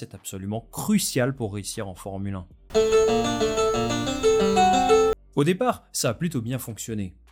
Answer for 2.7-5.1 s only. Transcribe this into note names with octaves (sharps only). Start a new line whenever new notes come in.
A3
A4
A#2
D4
A3
A4
A#2
D4
C4
A4
G3
F#4
C4
A4